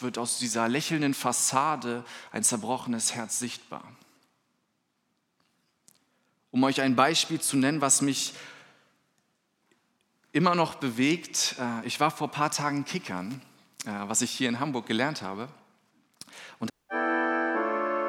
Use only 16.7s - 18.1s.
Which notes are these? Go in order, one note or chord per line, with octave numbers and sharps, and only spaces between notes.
B3 E4 A4 D5 G5
A3 D4 F4 A4 C#5